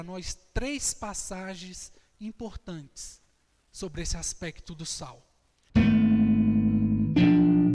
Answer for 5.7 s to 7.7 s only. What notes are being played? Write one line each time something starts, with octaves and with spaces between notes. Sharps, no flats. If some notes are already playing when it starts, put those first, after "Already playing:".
G#1 A3 B3
B1 F3 D4